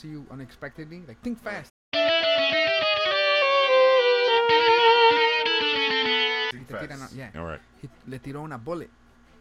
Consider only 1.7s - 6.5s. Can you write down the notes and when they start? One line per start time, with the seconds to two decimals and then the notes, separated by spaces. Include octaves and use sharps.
1.94 D4 E5
2.09 E4
2.23 D4 E5
2.38 C#4
2.52 D#4 E5
2.68 G4
2.82 G#4 D#5
2.97 G#4
3.06 F#4
3.11 G4 D5
3.42 C#5
3.70 C5
4.00 B4
4.30 A#4
4.50 D#4
4.59 E4
4.69 F4
4.79 F#4
4.88 G4
5.11 D4
5.17 D#4
5.47 E4 A4
5.61 D4
5.76 C#4
5.91 C4
6.06 B3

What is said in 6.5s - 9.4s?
Think y fast. a- yeah. All right. He le tiró una bullet,